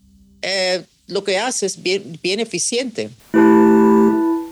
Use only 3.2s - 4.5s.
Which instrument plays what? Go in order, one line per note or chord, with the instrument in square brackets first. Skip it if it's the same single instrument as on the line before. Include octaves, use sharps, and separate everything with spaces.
[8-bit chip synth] A3 G4 [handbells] E4 B4 A5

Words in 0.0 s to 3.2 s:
eh, lo que hace es bien, bien eficiente.